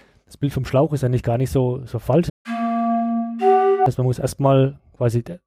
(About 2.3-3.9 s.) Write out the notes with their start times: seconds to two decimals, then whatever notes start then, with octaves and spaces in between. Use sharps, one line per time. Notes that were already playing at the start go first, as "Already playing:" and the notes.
2.46 A#3
3.40 G4 F#5